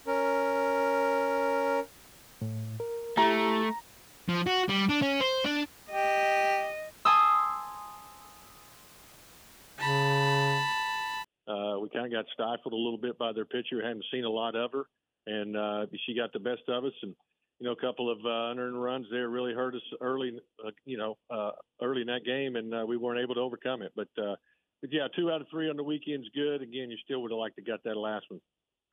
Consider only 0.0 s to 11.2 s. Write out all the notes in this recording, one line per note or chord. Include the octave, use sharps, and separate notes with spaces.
C#4 A#4
A2
A#4
A3 E4 G4 A#5
F3
F#4
G3
D4
C#4
C5
D4
G4 D#5
G#5 A5 C6 D#6 E6
C#3 A5 B5